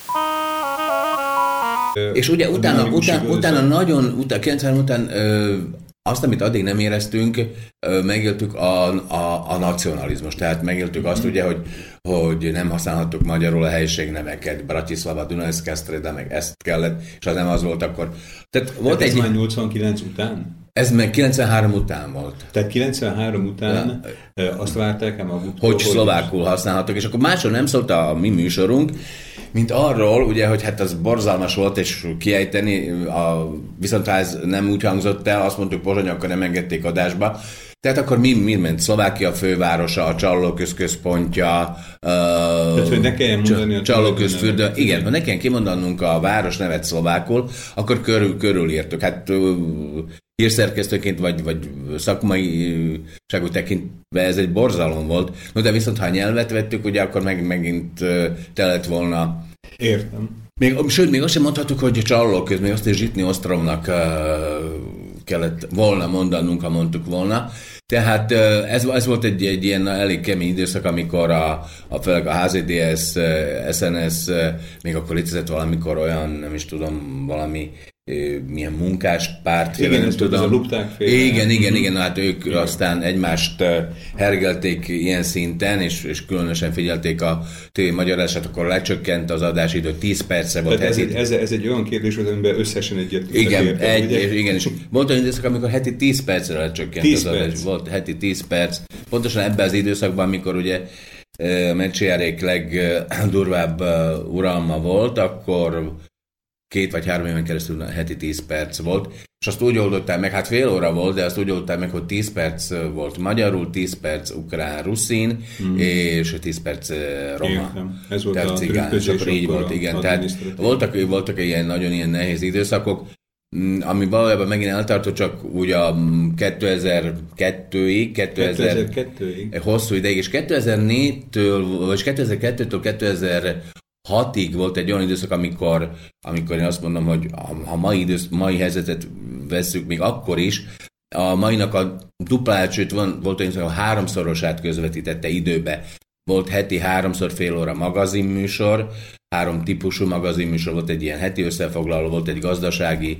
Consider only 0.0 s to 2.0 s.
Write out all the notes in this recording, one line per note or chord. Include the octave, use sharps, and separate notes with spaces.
B5
D#4 A#5
C#4 G#5
D#4
C#4 E5
D#4
C#4 C#6
B5
A#3 A#5
B3